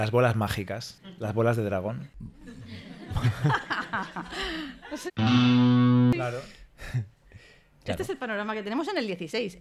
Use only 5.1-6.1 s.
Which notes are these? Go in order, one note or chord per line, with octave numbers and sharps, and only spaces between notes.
A2
B2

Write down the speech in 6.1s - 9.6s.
Claro. Este es el panorama que tenemos en el 16.